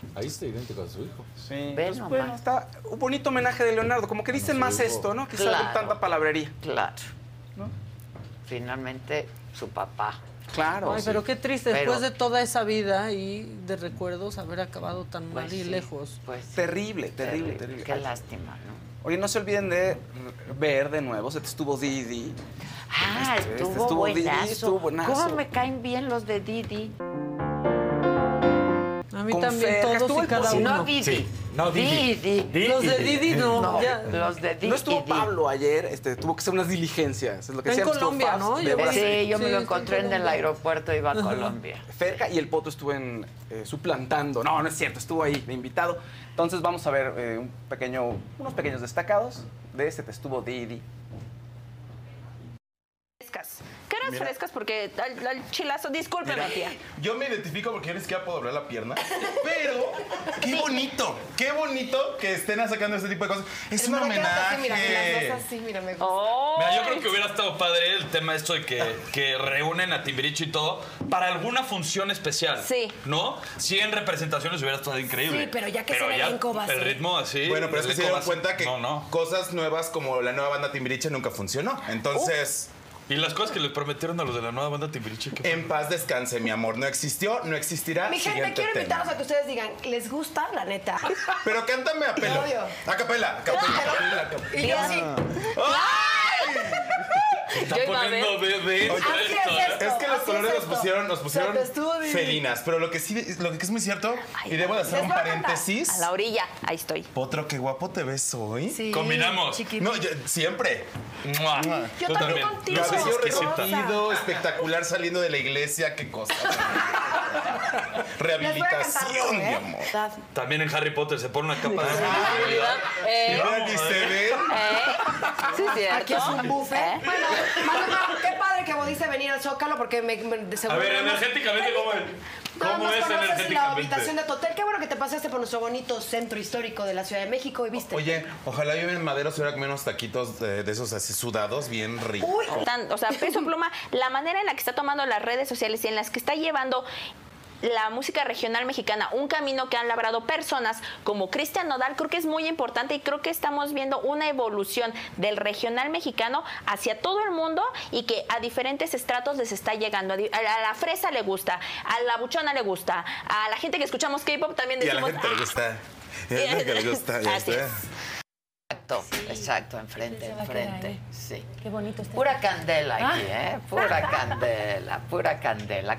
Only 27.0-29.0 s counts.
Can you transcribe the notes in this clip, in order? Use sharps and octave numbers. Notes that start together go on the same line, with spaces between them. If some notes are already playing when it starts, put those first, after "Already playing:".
Already playing: F3 C4 F4
D3
D2
F3 A#3 D4
D3
C4 F4
D2
G2 C4 F4
F3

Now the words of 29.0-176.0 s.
A mí Con también, Fer, todos estuvo y cada uno. No Didi. Sí, no, Didi. Didi. Los de Didi no. No, ya. los de Didi. No estuvo Pablo ayer, este, tuvo que hacer unas diligencias. Es lo que En decían, estuvo Colombia, ¿no? Yo- Sí, yo me Sí, lo encontré en en el aeropuerto, iba a Colombia. Ferca y el Poto estuvo en, eh, suplantando. No, no es cierto, estuvo ahí de invitado. Entonces vamos a ver eh, un pequeño, unos pequeños destacados de este te estuvo Didi. frescas. Porque al, al chilazo, discúlpeme, tía. Yo me identifico porque yo ni siquiera puedo doblar la pierna. Pero, qué bonito, qué bonito que estén sacando este tipo de cosas. Es, un homenaje. mira, me Mira, yo creo que hubiera estado padre el tema esto de que, que reúnen a Timbiriche y todo para alguna función especial. Sí. ¿No? 100 representaciones hubiera estado increíble. Sí, pero ya que sea el elenco va El ritmo así. Bueno, pero es que se dieron cuenta que No, no. cosas nuevas como la nueva banda Timbiriche nunca funcionó. Entonces, Y las cosas que le prometieron a los de la nueva banda Timbiriche. en paz descanse, mi amor. No existió, no existirá. Mi gente, quiero tema. invitarlos a que ustedes digan, ¿les gusta? La neta. Pero cántame a pelo. Obvio. A capela, a capela, a capela, a capela. Y yo así. Está Yo iba a poniendo Oye, Así es esto, ¿eh? Es que los Así colores es nos esto. pusieron, nos pusieron estuvo felinas. Pero lo que sí, lo que es muy cierto, y debo de hacer Les un voy a cantar. paréntesis. A la orilla, ahí estoy. Potro, qué guapo te ves hoy. Sí, Combinamos. chiquitito. No, yo- siempre. Mua. Yo Tú también contigo. Lo haces Cabello exquisita. recogido, espectacular saliendo de la iglesia, qué cosa. Rehabilitación, Les voy a cantar, mi ¿eh? amor. También en Harry Potter se pone una capa de Y Eh, vean, ni se ve. eh. Sí, cierto. Aquí es un buffet. ¿Eh? Bueno, Maluma, qué padre que volviste a venir al Zócalo porque me, me de A ver, nada más- energéticamente, ¿cómo es? Nada ¿Cómo más es conoces la energéticamente? habitación de tu hotel. Qué bueno que te pasaste por nuestro bonito centro histórico de la Ciudad de México y viste. Oye, ojalá yo en Madero se hubiera comido unos taquitos de, de esos así sudados, bien ricos. Uy, Tan- o sea, peso pluma, la manera en la que está tomando las redes sociales y en las que está llevando la música regional mexicana, un camino que han labrado personas como Cristian Nodal, creo que es muy importante y creo que estamos viendo una evolución del regional mexicano hacia todo el mundo y que a diferentes estratos les está llegando. A la, fresa le gusta, a la buchona le gusta, a la gente que escuchamos K-pop también Y a la decimos... gente le "Ah". gusta. Y a la gente le gusta. ya Así está. es. Exacto, exacto, enfrente, enfrente. Sí. qué bonito está. Pura candela aquí, ¿eh? Pura candela, pura candela.